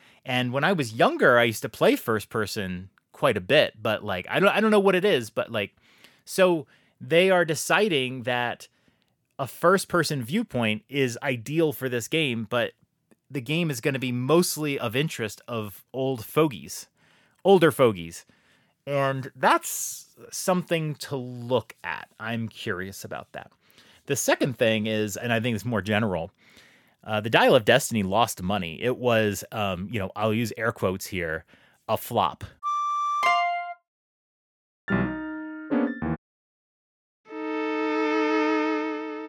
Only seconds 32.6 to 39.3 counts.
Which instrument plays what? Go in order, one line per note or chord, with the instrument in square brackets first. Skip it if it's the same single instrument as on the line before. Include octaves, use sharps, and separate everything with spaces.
[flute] D6
[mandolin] F5 C6
[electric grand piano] B1 E3 G3 F6 A6
D#4
A#3 B3 C#4 D4 G#4 C5
A6
D#2 E3
[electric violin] D#4 A4